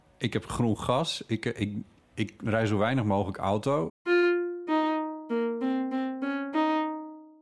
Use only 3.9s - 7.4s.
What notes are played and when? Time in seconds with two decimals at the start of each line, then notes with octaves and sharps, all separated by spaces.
4.07 F4
4.69 D#4
5.30 A#3
5.61 C4
5.92 C4
6.22 C#4
6.54 D#4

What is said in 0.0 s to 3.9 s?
ik heb groen gas, ik, ik, ik rij zo weinig mogelijk auto.